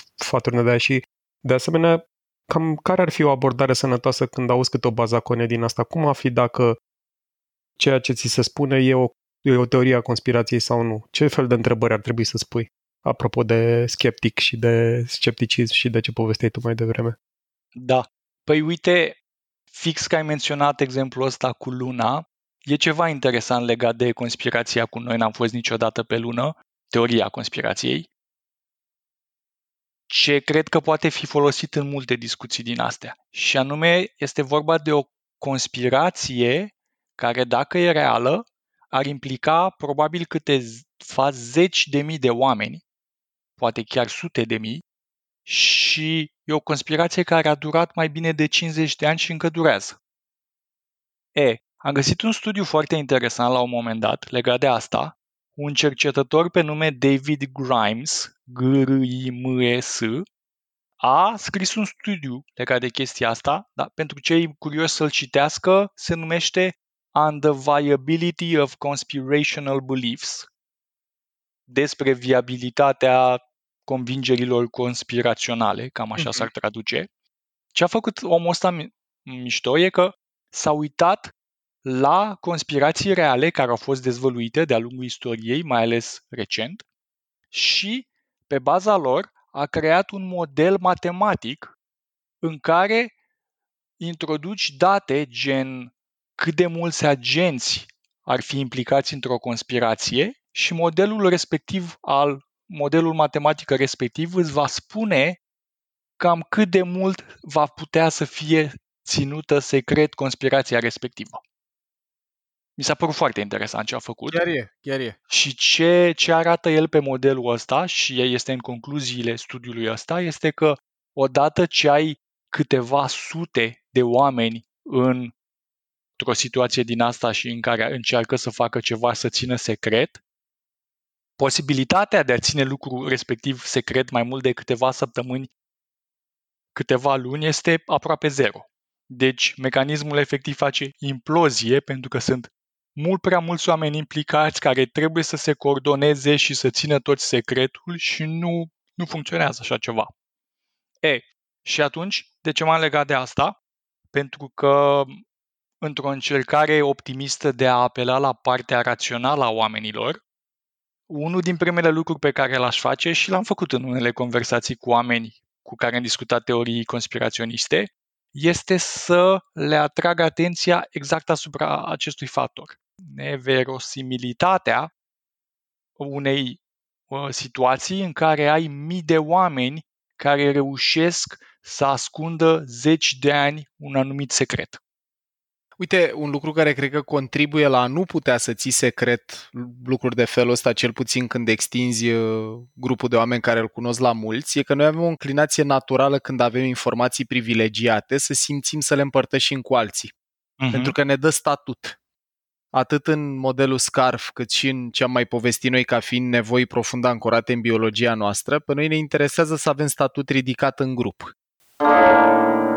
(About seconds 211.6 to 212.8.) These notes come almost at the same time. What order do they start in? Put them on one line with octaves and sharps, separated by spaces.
D3 A#3 D#3 A2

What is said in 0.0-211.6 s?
sfaturi ne dai și, de asemenea, cam care ar fi o abordare sănătoasă când auzi câte o bazacone din asta? Cum afli dacă ceea ce ți se spune e o, e o teorie a conspirației sau nu? Ce fel de întrebări ar trebui să spui? Apropo de skeptic și de scepticism și de ce povesteai tu mai devreme. Da. Păi uite, fix că ai menționat exemplul ăsta cu Luna, e ceva interesant legat de conspirația cu noi n-am fost niciodată pe lună, teoria conspirației ce cred că poate fi folosit în multe discuții din astea. Și anume, este vorba de o conspirație care, dacă e reală, ar implica probabil câteva zeci de mii de oameni, poate chiar sute de mii, și e o conspirație care a durat mai bine de 50 de ani și încă durează. E, am găsit un studiu foarte interesant la un moment dat legat de asta, un cercetător pe nume David Grimes, G-R-I-M-E-S, a scris un studiu legat de chestia asta, da? pentru cei curioși să-l citească, se numește On the Viability of Conspirational Beliefs, despre viabilitatea convingerilor conspiraționale, cam așa uh-huh. s-ar traduce. Ce a făcut omul ăsta mișto e că s-a uitat la conspirații reale care au fost dezvăluite de-a lungul istoriei, mai ales recent, și pe baza lor a creat un model matematic în care introduci date gen cât de mulți agenți ar fi implicați într-o conspirație și modelul respectiv al modelul matematic respectiv îți va spune cam cât de mult va putea să fie ținută secret conspirația respectivă. Mi s-a părut foarte interesant ce a făcut. Chiar e, chiar e. Și ce, ce arată el pe modelul ăsta, și este în concluziile studiului ăsta, este că odată ce ai câteva sute de oameni în într-o situație din asta și în care încearcă să facă ceva să țină secret, posibilitatea de a ține lucrul respectiv secret mai mult de câteva săptămâni, câteva luni, este aproape zero. Deci, mecanismul efectiv face implozie pentru că sunt mult prea mulți oameni implicați care trebuie să se coordoneze și să țină toți secretul și nu, nu funcționează așa ceva. E, și atunci, de ce m-am legat de asta? Pentru că într-o încercare optimistă de a apela la partea rațională a oamenilor, unul din primele lucruri pe care l-aș face și l-am făcut în unele conversații cu oameni cu care am discutat teorii conspiraționiste, este să le atrag atenția exact asupra acestui factor. Neverosimilitatea unei uh, situații în care ai mii de oameni care reușesc să ascundă zeci de ani un anumit secret. Uite, un lucru care cred că contribuie la a nu putea să ții secret lucruri de felul ăsta, cel puțin când extinzi uh, grupul de oameni care îl cunosc la mulți, e că noi avem o înclinație naturală când avem informații privilegiate să simțim să le împărtășim cu alții. Uh-huh. Pentru că ne dă statut. Atât în modelul SCARF, cât și în ce am mai povestit noi ca fiind nevoi profund ancorate în biologia noastră, pe noi ne interesează să avem statut ridicat în grup.